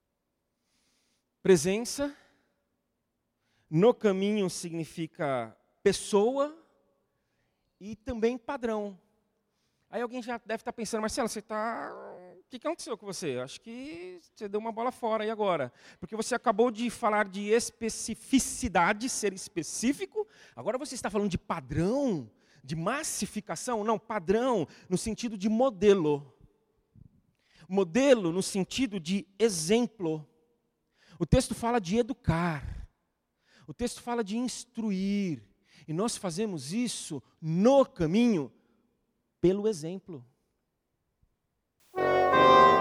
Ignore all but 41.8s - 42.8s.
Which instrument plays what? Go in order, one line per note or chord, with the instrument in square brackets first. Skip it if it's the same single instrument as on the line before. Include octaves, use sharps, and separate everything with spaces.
[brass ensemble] F#1 F#4
[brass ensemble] F#1 E2 G4 [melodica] C5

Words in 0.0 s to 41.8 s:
Presença no caminho significa pessoa e também padrão. Aí alguém já deve estar pensando, Marcelo, você está. O que aconteceu com você? Acho que você deu uma bola fora aí agora. Porque você acabou de falar de especificidade, ser específico. Agora você está falando de padrão, de massificação. Não, padrão no sentido de modelo. Modelo no sentido de exemplo. O texto fala de educar. O texto fala de instruir. E nós fazemos isso no caminho pelo exemplo.